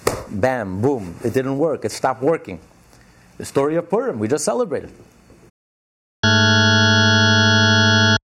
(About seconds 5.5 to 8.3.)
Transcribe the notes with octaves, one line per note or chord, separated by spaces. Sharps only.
G#2 A3 F6 F#6 G#6